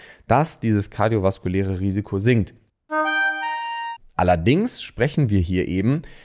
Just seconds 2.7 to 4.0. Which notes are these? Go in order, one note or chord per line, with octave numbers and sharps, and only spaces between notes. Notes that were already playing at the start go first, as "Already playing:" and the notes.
D#4
G5
A#5